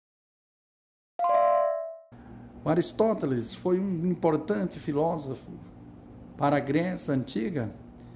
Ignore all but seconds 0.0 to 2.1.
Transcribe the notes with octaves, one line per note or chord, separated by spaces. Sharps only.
F5
C6
D5
E5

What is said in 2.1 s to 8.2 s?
O Aristóteles foi um importante filósofo para a Grécia antiga